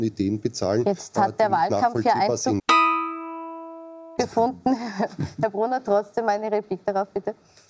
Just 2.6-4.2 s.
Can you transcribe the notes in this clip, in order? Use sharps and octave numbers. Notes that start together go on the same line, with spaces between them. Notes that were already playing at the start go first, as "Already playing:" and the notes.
E4 D#6